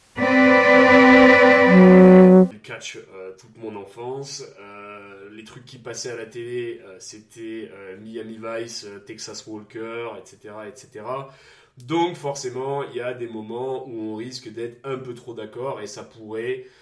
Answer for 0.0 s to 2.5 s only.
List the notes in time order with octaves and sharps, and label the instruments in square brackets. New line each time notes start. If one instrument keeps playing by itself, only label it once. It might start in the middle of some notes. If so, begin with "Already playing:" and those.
[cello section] C4 B4 D5
[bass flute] F#3